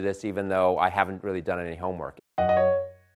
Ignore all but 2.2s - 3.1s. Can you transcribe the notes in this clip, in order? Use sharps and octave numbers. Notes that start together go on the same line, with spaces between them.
F#2 D#5 F#5
D#5
C#5